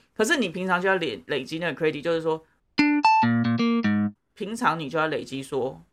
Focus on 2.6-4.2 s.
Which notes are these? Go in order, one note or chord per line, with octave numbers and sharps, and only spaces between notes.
D4
A5
A#2
A#2
A#3
G#2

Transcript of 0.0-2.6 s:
可是你平常就要累累积那个 credit，就是说，